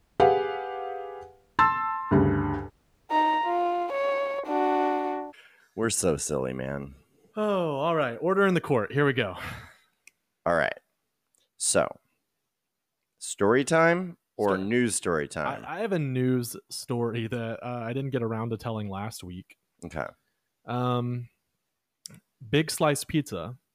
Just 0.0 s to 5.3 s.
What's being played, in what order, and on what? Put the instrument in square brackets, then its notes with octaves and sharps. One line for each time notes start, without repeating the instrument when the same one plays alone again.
[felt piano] G4 G#4 B4 F5 F#5
A5 C6 E6 A6
D2 G2 C#3
[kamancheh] D#4 A#5
F4
C#5
D4 F#4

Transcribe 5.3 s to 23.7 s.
We're so silly, man. oh, all right. Order in the court. Here we go. All right. So, story time or Story. news story time? I, I have a news story that uh, I didn't get around to telling last week. okay. Um, Big Slice Pizza.